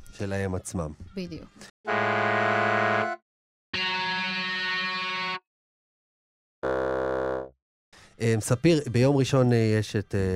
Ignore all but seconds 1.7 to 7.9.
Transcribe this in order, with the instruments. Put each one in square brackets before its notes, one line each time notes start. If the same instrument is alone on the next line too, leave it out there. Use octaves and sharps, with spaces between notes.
[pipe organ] A2 G#3 [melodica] F4 E5 F#5
[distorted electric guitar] F#4 A#5
[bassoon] C2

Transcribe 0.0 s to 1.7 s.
שלהם עצמם. בדיוק.